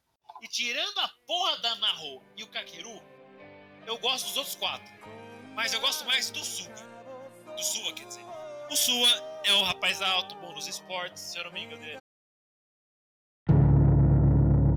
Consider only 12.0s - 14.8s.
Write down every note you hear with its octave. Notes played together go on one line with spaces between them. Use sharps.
C2 G#2 C#3 E3